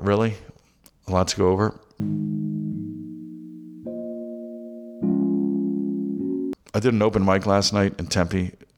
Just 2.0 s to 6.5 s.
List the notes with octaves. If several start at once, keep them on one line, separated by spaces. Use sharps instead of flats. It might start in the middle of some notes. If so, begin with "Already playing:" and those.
Already playing: G#2 D#3 G#3 D#4
F3 A#3 D#4
A#3 F4 C5 D#5
F3 G#3 C#4 F4
A#3 C#4 F#4